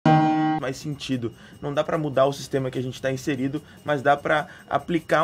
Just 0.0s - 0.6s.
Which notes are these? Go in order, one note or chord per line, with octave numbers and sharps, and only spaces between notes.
D#3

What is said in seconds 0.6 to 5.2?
mais sentido. Não dá para mudar o sistema que a gente está inserido, mas dá para aplicar